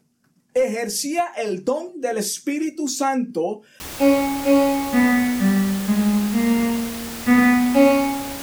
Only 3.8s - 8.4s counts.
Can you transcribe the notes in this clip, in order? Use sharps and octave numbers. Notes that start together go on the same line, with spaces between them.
C#4
C#4
B3
G3
G#3
A#3
B3
C#4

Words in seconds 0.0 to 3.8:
ejercía el don del Espíritu Santo